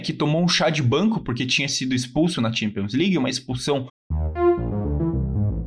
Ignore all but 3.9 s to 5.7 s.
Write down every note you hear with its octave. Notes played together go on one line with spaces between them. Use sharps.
D#2
F4
A#1
G#2
D2
E3
C2
G#2
A1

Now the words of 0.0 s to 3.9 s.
Que tomou um chá de banco porque tinha sido expulso na Champions League, uma expulsão